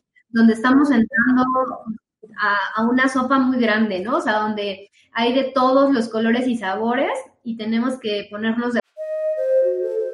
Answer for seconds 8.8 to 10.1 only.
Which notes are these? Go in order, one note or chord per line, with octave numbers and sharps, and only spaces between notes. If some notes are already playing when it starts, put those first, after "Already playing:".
D#5
C5
F#4
A4
C5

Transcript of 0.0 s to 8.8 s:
donde estamos entrando a, una sopa muy grande, ¿no? O sea, donde hay de todos los colores y sabores y tenemos que ponernos de